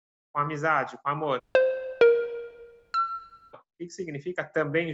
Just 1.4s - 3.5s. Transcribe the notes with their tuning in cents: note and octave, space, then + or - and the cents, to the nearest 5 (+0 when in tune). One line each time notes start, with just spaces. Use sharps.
C5 -10
A#4 +20
E6 +40